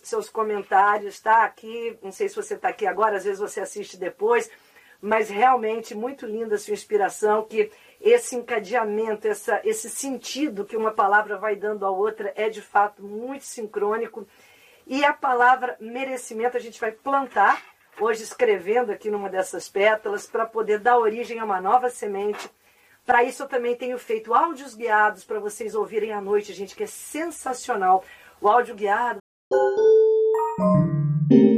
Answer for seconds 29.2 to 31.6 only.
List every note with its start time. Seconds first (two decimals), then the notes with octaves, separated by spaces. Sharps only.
29.51 G4 C5 G#5 F#6
29.77 A4
30.34 A#5 D#6
30.58 F#3 D#5 C6
30.74 D3 E3
31.30 A3 A#3 C4 C#4 G4 A#4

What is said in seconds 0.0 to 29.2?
seus comentários, está aqui. Não sei se você está aqui agora, às vezes você assiste depois, mas realmente muito linda a sua inspiração, que esse encadeamento, essa, esse sentido que uma palavra vai dando à outra é de fato muito sincrônico. E a palavra merecimento a gente vai plantar, hoje escrevendo aqui numa dessas pétalas, para poder dar origem a uma nova semente para isso eu também tenho feito áudios guiados para vocês ouvirem à noite, gente, que é sensacional. O áudio guiado